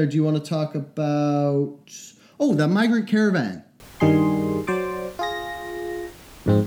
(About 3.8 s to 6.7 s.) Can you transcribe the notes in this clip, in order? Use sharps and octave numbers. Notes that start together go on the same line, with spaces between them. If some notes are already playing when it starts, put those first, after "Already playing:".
G2 D#3 G3 G#4 C6
F#3 C5 D5 D6
F4 G#4 A#6
F2 G#2 C4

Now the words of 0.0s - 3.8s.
Do you want to talk about? Oh, that migrant caravan.